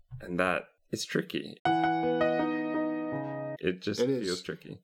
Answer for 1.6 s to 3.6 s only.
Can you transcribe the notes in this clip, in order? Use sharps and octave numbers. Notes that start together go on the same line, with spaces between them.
E3 F#5
F#5
B3
D#5
D#4
D#4
C#3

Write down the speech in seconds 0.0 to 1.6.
And that is tricky.